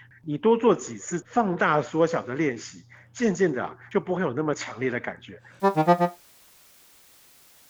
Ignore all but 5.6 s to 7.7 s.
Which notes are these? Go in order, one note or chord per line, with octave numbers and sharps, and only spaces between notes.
G3
D#3
F3
F3